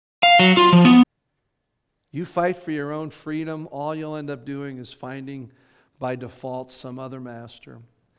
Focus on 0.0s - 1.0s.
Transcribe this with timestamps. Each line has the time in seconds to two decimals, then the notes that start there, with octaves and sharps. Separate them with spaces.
0.23 F5
0.39 F#3
0.57 F4
0.73 F3
0.85 B3